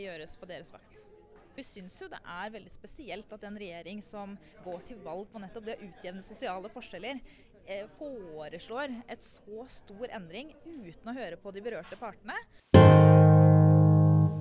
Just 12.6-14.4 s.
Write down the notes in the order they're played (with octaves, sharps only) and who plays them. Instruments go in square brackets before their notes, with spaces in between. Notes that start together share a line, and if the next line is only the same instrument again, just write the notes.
[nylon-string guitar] G#2 D#3 A4 C5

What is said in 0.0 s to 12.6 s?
gjøres på deres vakt. Vi syns jo det er veldig spesielt at en regjering som går til valg på nettopp det å utjevne sosiale forskjeller, Eh, foreslår et så stor endring uten å høre på de berørte partene.